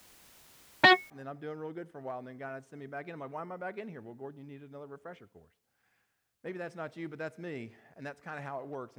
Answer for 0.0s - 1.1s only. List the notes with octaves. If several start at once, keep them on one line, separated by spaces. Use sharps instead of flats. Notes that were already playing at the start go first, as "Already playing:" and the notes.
F#4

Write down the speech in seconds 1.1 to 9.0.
and then I'm doing real good for a while. And then God has to send me back in. I'm like, why am I back in here? Well, Gordon, you need another refresher course. Maybe that's not you, but that's me. And that's kind of how it works.